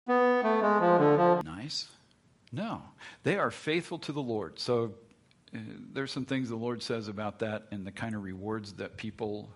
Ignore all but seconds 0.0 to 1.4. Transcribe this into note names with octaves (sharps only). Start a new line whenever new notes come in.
B3
A3
G#3
F3
D3
F3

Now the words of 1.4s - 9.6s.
nice. No, they are faithful to the Lord. So uh, there's some things the Lord says about that and the kind of rewards that people